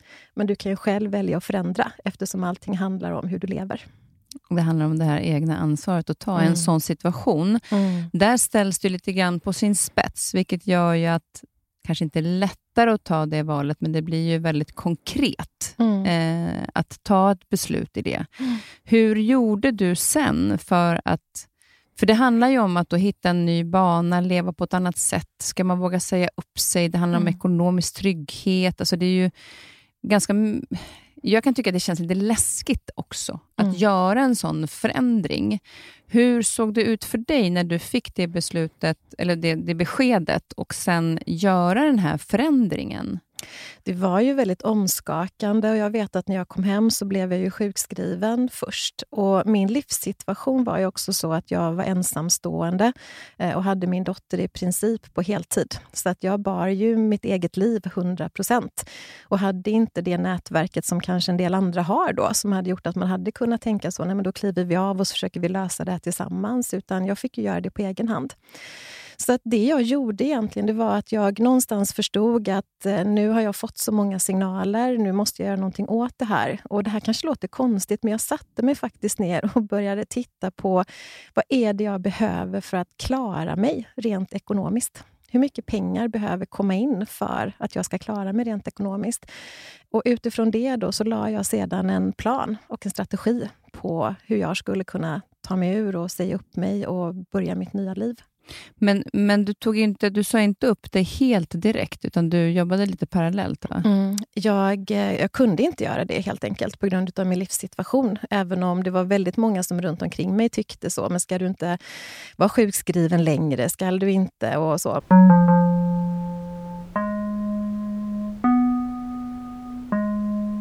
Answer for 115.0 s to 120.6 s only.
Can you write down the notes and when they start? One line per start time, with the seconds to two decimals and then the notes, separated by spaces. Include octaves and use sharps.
115.11 F#3
115.30 F3
115.48 F3
116.96 G#3
118.44 B3
119.92 G#3